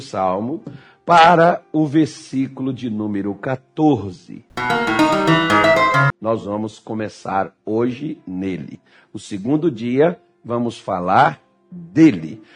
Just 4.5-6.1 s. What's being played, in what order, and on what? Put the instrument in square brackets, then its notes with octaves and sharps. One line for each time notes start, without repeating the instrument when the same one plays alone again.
[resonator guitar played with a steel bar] B2
A#3
A2
D#4
G3
E3
G#2
E5
C5
C#3